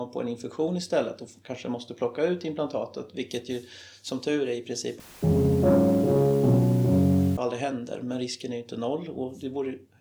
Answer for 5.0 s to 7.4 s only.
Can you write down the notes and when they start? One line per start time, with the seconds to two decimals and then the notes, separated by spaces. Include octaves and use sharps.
5.22 F2 C#3 G#3
5.62 G#2 F#3 C#4 F4
6.03 C#3 G#3 C#4 F4
6.43 B2 F#3 C#4 F4
6.84 F#2 C#3 F#3 C#4